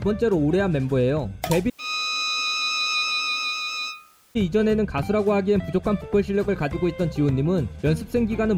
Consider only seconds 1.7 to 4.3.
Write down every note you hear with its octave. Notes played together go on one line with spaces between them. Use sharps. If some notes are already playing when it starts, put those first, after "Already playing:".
D#6 E6